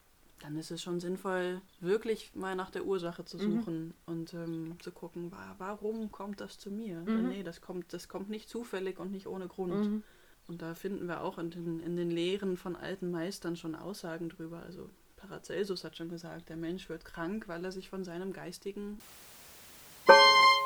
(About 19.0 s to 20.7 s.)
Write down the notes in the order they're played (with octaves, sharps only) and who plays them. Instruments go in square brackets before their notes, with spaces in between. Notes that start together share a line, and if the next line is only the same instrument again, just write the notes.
[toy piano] G#4 C#5 A5 [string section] C6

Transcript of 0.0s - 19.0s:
dann ist es schon sinnvoll, wirklich mal nach der Ursache zu mhm. suchen mhm. und ähm, zu gucken, warum kommt das zu mir? Mhm. Nee, das kommt, das kommt nicht zufällig und nicht ohne Grund. Mhm. Und da finden wir auch in den, in den Lehren von alten Meistern schon Aussagen drüber. Also Paracelsus hat schon gesagt, der Mensch wird krank, weil er sich von seinem geistigen